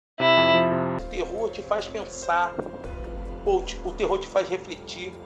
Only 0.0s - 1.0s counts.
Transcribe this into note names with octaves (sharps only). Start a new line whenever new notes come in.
C3 E4
F2
F3
C3